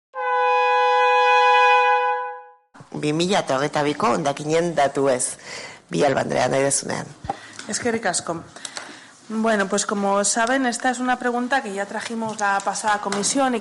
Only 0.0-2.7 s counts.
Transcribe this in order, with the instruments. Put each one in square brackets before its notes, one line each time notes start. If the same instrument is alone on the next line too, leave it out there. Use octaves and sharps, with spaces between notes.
[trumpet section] B4 G#5